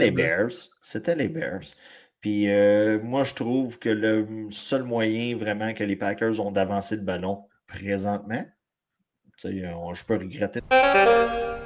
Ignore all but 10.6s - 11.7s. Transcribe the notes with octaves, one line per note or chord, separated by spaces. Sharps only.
C4
C#4
G3
A#3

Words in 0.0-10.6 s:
les Bears. C'était les Bears. Puis euh, moi, je trouve que le seul moyen vraiment que les Packers ont d'avancer le ballon présentement, euh, je peux regretter